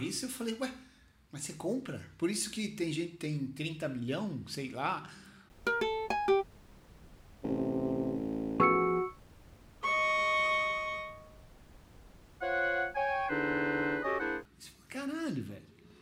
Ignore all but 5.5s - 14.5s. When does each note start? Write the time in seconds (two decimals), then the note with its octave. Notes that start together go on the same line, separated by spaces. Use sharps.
5.67 A#4
5.81 A4
6.10 G#5
6.28 G4
7.44 A1 C3
8.60 F3 B3 F#4 G#4 C#6 E6 C#7
9.84 D#5 C#6
12.41 F4 C5 C#5 F#5
12.95 C#5 G5 G#5
13.29 E2 D3 D4 D#4 B4 C5
14.04 C#4 F#4 G4 A4 C#5 D#5
14.20 A#3 D4 E4 G#4 C5 F#5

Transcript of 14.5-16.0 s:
Caralho, velho.